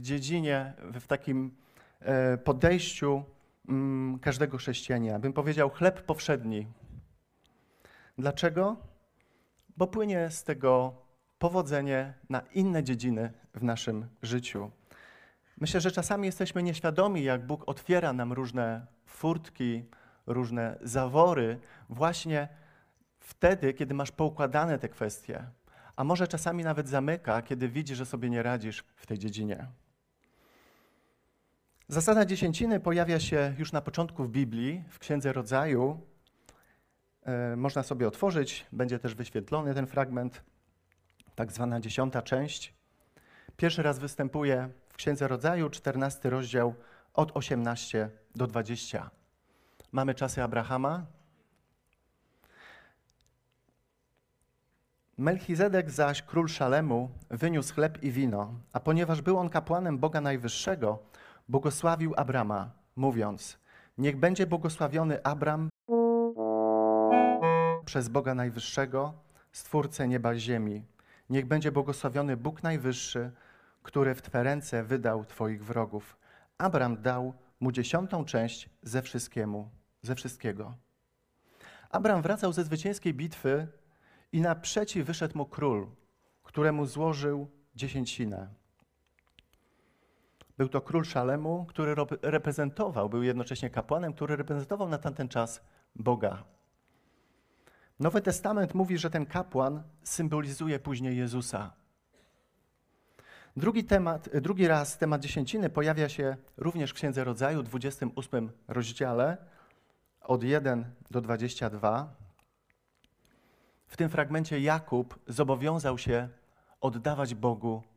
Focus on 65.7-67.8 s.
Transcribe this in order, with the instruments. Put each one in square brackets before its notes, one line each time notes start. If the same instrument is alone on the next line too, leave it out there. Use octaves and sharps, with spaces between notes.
[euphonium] A#3
A2
[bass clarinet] B3
E3